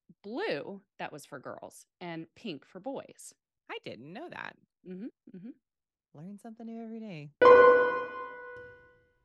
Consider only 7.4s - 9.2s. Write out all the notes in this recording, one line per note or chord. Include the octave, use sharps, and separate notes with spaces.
B4 C6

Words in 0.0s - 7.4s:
blue that was for girls and pink for boys. I didn't know that. Mm-hmm, mm-hmm. Learn something new every day.